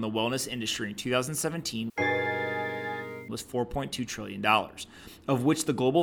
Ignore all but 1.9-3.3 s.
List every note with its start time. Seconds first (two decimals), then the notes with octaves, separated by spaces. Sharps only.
1.98 G2 B2 G#3 D#4 A#4 G#5 A6 C7